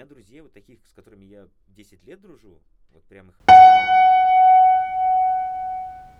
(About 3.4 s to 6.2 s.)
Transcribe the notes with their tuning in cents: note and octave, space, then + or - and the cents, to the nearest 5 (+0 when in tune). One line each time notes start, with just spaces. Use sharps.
F#5 +10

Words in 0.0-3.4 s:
друзей вот таких, с которыми я 10 лет дружу, вот прям их